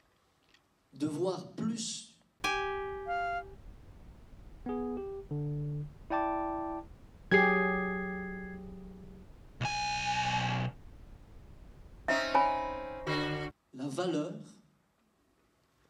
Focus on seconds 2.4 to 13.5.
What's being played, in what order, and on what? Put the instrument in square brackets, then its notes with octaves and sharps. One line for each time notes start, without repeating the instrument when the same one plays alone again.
[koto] G4 G#5
[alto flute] F5
[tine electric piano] B3 G#4
G4
D3
E4 D5 G5 A5 D6
[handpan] F#3 G4 G#4 [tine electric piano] G#6 C7
[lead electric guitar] B1 G#5
[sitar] C4 C#4 D#4 [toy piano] E5
[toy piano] C#5 G#5 B5
[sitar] D3 F#4